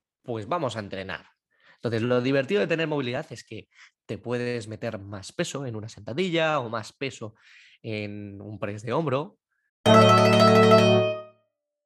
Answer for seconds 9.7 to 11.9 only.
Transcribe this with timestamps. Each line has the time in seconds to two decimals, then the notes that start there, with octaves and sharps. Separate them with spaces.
9.86 A2 F#3 A3 D#5
9.94 E5
10.01 D#5
10.09 E5
10.18 D#5
10.25 E5
10.33 D#5
10.40 E5
10.47 D#5
10.55 E5
10.63 D#5
10.71 E5
10.78 D#5